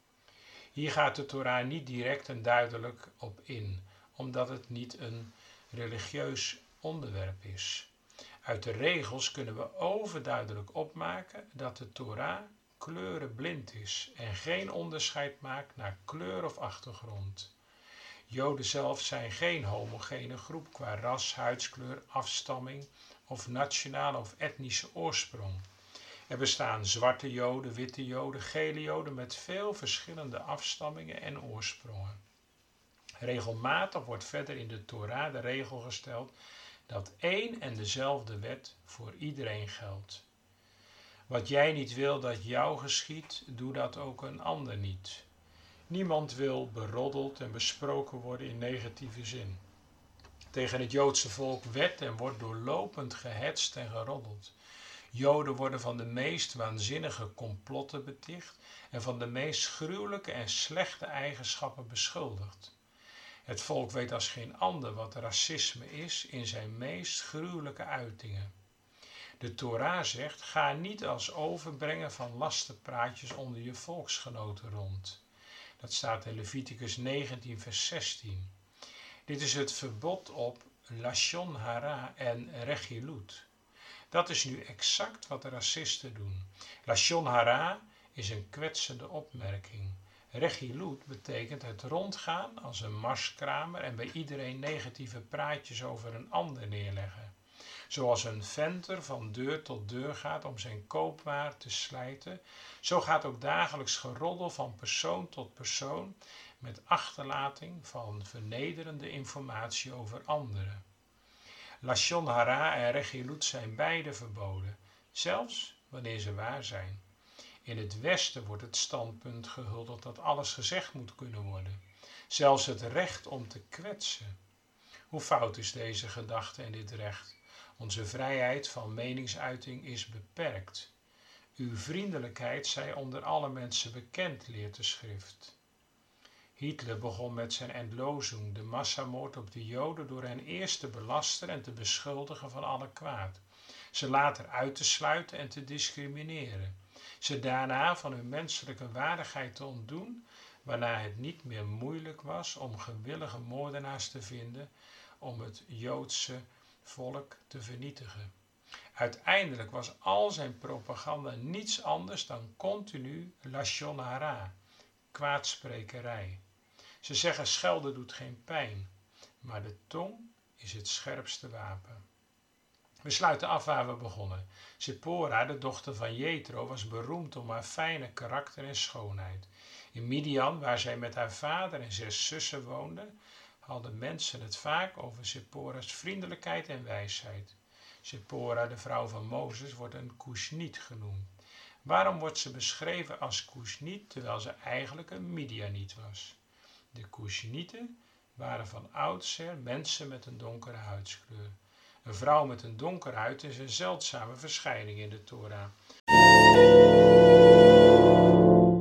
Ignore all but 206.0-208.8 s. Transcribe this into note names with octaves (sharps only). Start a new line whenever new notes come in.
D2 A2 F3 A#5
B4